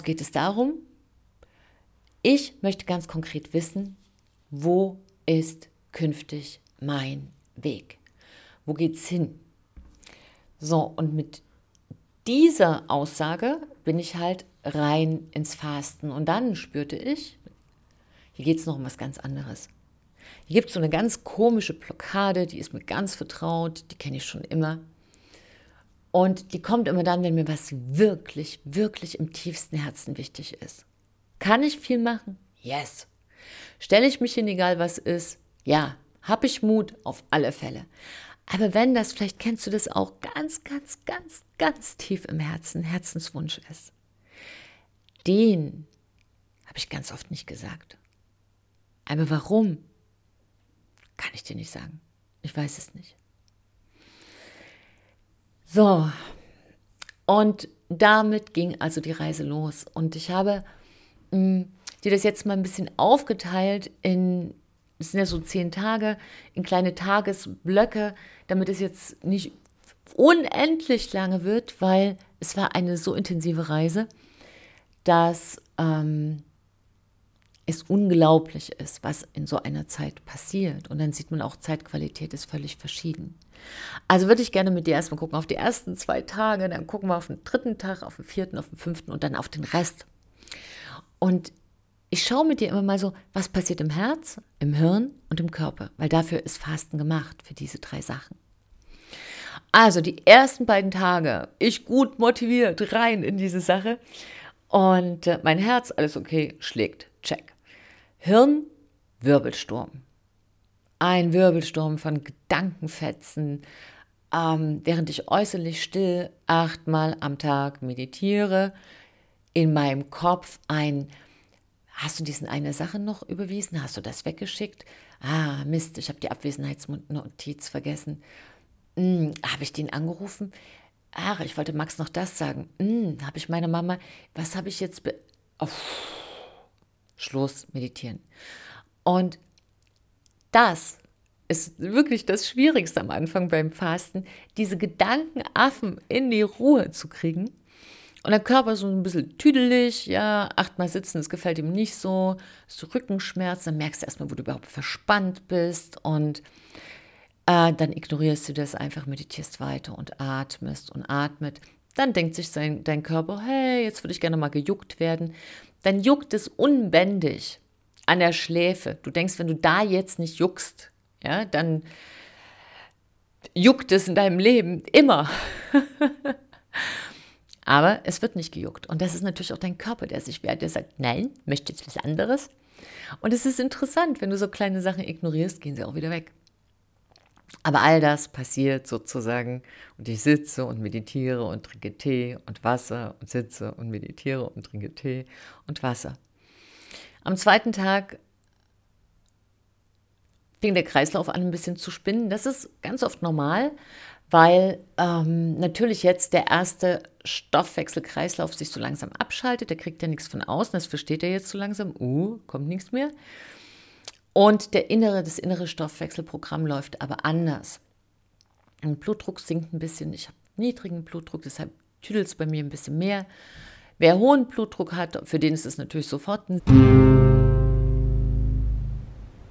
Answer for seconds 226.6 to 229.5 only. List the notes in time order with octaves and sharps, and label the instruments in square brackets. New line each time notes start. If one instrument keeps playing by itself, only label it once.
[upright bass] G#1 C3